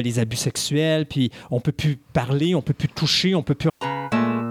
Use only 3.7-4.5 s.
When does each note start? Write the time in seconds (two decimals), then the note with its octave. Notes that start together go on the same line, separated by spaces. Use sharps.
3.81 C#3 B4 A#5
4.12 A#2 G#3 A3 E6